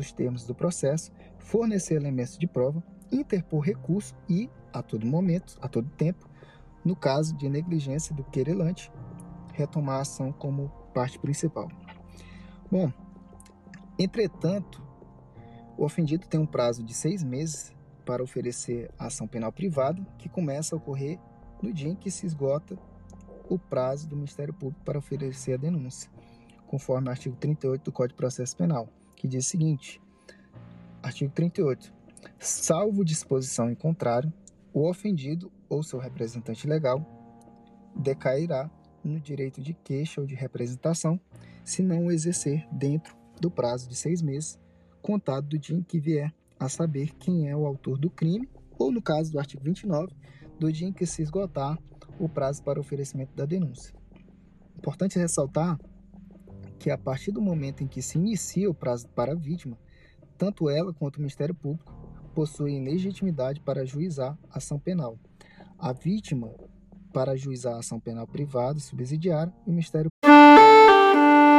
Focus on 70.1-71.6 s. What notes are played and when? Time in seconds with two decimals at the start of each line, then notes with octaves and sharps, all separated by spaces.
70.25 D4
70.56 A4
70.88 G4
71.20 D4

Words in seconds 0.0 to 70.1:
os termos do processo, fornecer elementos de prova, interpor recurso e, a todo momento, a todo tempo, no caso de negligência do querelante, retomar a ação como parte principal. Bom, entretanto, o ofendido tem um prazo de seis meses para oferecer a ação penal privada, que começa a ocorrer no dia em que se esgota o prazo do Ministério Público para oferecer a denúncia, conforme o artigo 38 do Código de Processo Penal, que diz o seguinte: artigo 38. Salvo disposição em contrário, o ofendido ou seu representante legal decairá no direito de queixa ou de representação se não o exercer dentro do prazo de seis meses, contado do dia em que vier a saber quem é o autor do crime, ou no caso do artigo 29, do dia em que se esgotar o prazo para oferecimento da denúncia. Importante ressaltar que a partir do momento em que se inicia o prazo para a vítima, tanto ela quanto o Ministério Público possuem legitimidade para ajuizar ação penal. A vítima para ajuizar ação penal privada subsidiária e o Ministério